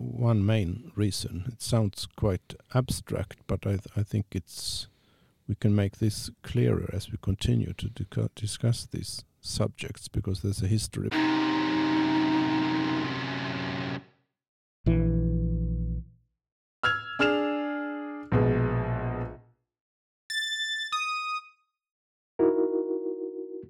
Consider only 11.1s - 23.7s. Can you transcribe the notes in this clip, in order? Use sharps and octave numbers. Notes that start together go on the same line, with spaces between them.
F#2 C3 D#4
A#1 E3
E6 F6 G#6 F7
D4 G#4 F6 E7 F7
A#1 B2 G#3
A6
D#6
D#4 E4 F#4 A#4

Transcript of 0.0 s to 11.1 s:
one main reason. It sounds quite abstract, but I th- I think it's we can make this clearer as we continue to discuss these subjects because there's a history